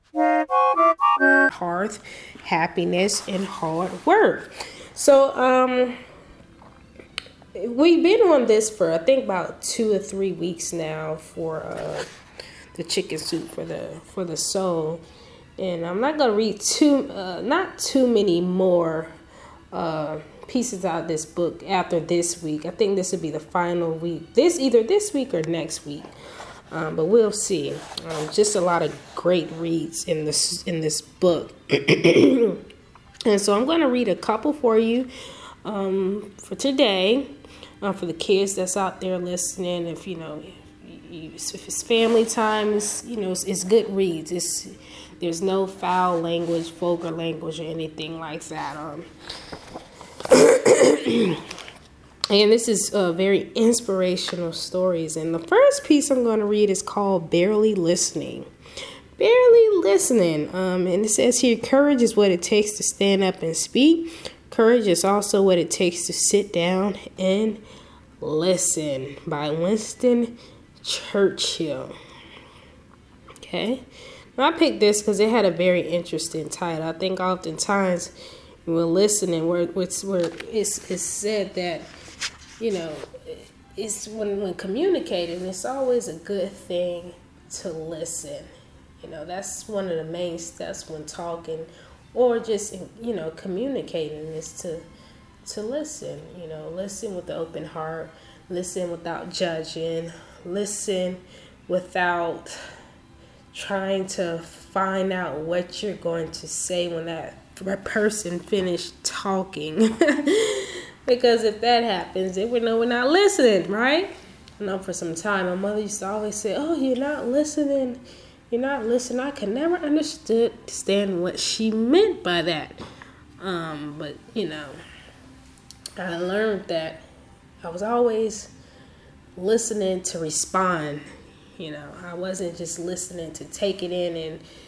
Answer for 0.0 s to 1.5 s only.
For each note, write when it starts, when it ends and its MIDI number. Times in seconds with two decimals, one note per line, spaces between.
0.15 0.42 63
0.15 0.42 73
0.15 0.42 77
0.49 0.72 72
0.49 0.72 78
0.49 0.72 80
0.49 0.72 85
0.75 0.91 64
0.75 0.91 65
0.75 0.91 76
0.75 0.91 86
1.00 1.15 80
1.00 1.15 82
1.00 1.15 85
1.00 1.15 86
1.18 1.45 61
1.18 1.45 66
1.18 1.45 75
1.18 1.45 91